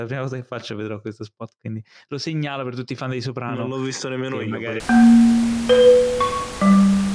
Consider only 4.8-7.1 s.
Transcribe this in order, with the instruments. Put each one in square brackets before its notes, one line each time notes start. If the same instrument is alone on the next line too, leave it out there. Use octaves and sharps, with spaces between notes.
[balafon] A#3
B4
C#6
G3